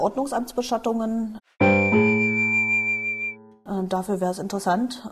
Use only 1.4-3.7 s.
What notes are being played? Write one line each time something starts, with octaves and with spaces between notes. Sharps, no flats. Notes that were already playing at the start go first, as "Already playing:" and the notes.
G2 C5 G5 D7
A2 G#4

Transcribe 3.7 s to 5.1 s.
Äh, dafür wäre es interessant.